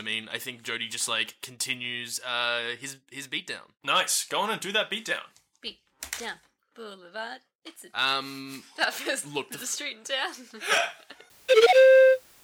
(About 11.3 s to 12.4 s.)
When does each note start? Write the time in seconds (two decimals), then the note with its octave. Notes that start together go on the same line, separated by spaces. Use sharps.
11.49 C5
11.55 A4
11.61 A#4
11.68 F#5
11.74 C5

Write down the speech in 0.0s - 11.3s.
mean. I think Jody just like continues uh, his his beatdown. Nice. Go on and do that beatdown. Beat down Boulevard. It's a Um, that first look, the street in town.